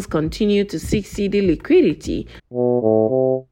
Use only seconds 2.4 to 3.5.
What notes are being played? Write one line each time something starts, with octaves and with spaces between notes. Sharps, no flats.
B2
A2
C3